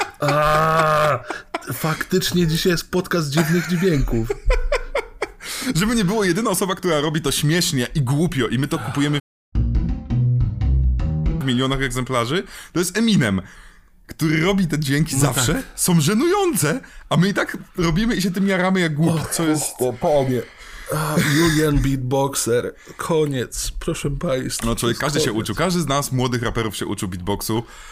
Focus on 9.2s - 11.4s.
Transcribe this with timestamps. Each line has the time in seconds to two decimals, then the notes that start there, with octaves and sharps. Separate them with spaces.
9.55 A#1
9.75 E3
9.89 C4
10.10 B2
10.40 G2
10.61 C2
10.83 B1
10.99 D#2
11.26 E3